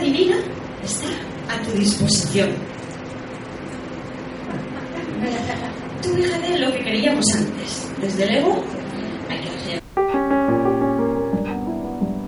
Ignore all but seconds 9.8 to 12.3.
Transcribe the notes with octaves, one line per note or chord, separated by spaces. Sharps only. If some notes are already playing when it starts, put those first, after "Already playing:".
G4
C#4
C#4
A#2
G4
C#4
A#3
A#3
G2
B3
E4
B3
G2